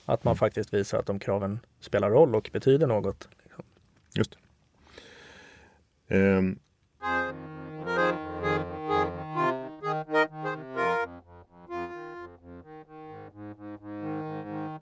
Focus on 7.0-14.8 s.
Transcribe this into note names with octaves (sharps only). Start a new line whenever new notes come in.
F2 G#4 C5
D#3
F2
F2
A#4
D#3 G#4 C5
F2
D#3 G#4
D#3
F2 G#4
D#3
C3 F4
D#3
D#3 G#4
D#3
A#4 D#5
D#3
G#4 C5
C3
F2 F4 A#4
F2
F2
F2
F2 F4
D#3
F2
F2
D#3
D#3
G#2
G#2
G#2
G#2
D#3
G#2
D#3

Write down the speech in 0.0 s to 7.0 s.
Att man faktiskt visar att de kraven spelar roll och betyder något. Liksom. Just ehm,